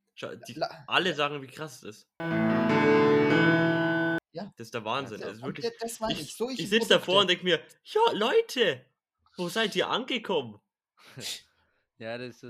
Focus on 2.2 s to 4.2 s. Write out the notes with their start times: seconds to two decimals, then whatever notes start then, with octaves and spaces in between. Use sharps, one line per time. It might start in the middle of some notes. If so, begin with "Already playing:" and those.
Already playing: E3
2.31 A2
2.50 B2
2.69 D3
3.30 E3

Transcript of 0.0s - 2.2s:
Schau, die, la- alle sagen, wie krass es ist.